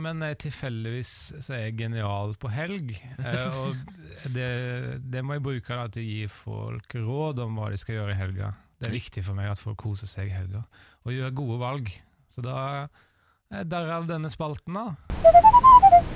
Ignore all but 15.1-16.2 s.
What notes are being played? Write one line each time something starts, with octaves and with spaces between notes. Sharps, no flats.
E5
F5
A5
B5
C6
B5
G5
F5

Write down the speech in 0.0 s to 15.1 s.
Men jeg tilfeldigvis så er jeg genial på helg. Uh, og det, det må jeg bruke da, til å gi folk råd om hva de skal gjøre i helga. Det er viktig for meg at folk koser seg i helga, og gjør gode valg. Så da uh, Derav denne spalten, da.